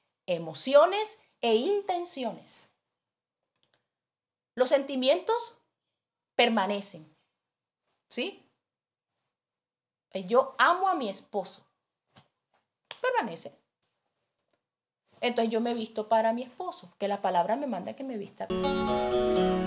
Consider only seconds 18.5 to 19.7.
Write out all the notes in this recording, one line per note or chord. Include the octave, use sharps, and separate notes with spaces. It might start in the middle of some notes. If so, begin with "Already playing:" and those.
Already playing: F#3 A3
C#4
B2 F#4
B2
E4
F#3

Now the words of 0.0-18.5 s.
emociones e intenciones. Los sentimientos permanecen, ¿sí? Yo amo a mi esposo. Permanece. Entonces yo me visto para mi esposo, que la palabra me manda que me vista